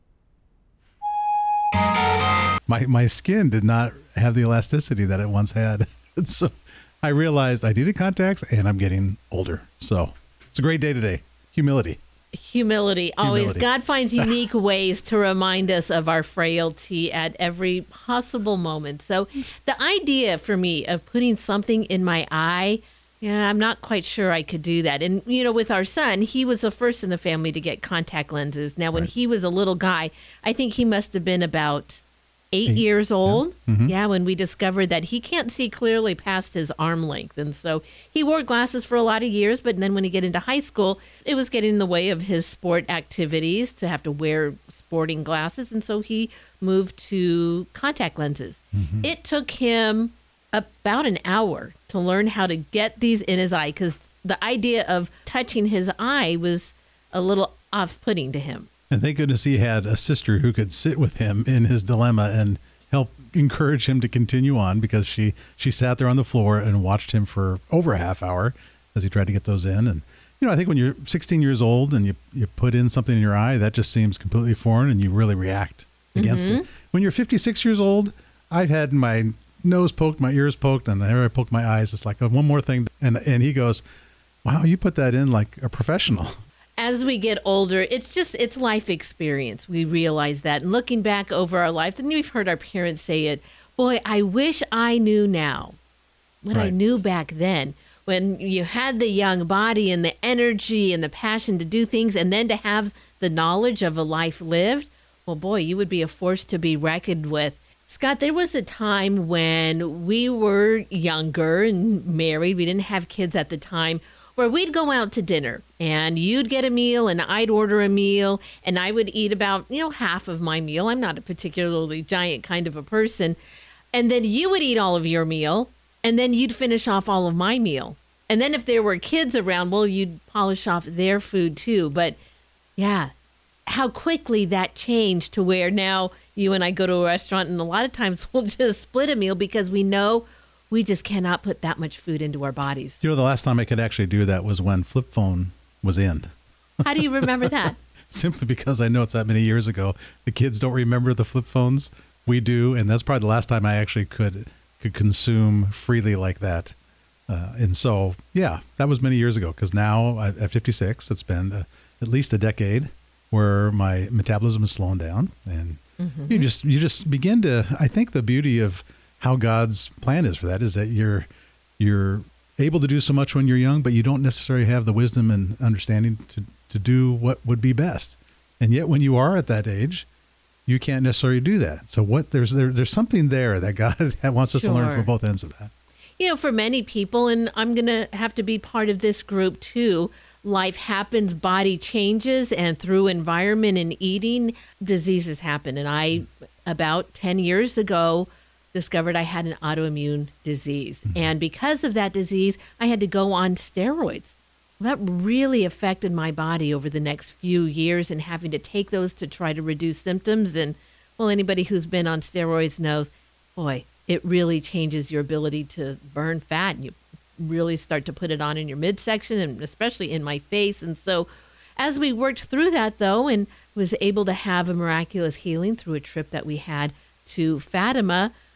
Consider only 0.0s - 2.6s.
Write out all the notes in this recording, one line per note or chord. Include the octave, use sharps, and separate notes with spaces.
G#5
F#2 G#3 A#5
A4 A#4 F#5
C#2 C5 D#6